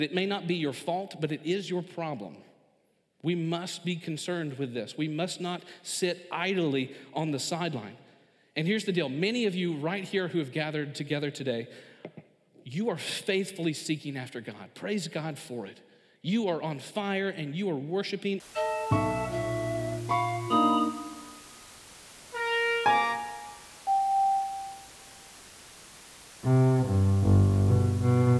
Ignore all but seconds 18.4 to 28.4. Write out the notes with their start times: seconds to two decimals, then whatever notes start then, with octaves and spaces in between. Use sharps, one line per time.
18.55 A4 D#5 A5
18.91 B1 E5 C#6
19.31 A#2 E5
20.09 F5 B5 C#6
20.50 A#3 D4 D#4 A#5 B5 D#6
22.35 A#4
22.86 A#3 G#5 A#5 D6
23.87 G5
26.44 C3
26.87 G2
27.23 G1
27.68 B2
28.02 B2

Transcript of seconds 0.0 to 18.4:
it may not be your fault, but it is your problem. We must be concerned with this. We must not sit idly on the sideline. And here's the deal many of you right here who have gathered together today, you are faithfully seeking after God. Praise God for it. You are on fire and you are worshiping